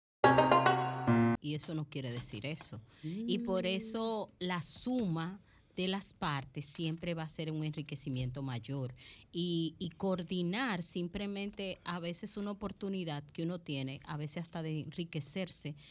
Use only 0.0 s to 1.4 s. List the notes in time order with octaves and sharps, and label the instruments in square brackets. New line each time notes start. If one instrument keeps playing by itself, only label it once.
[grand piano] C3 [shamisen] C#4
[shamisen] D#4
F4
F#4
[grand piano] A#2